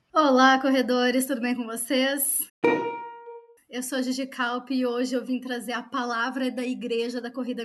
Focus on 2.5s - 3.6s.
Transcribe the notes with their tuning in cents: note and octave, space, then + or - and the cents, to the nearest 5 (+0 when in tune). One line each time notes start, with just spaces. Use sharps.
A#4 +15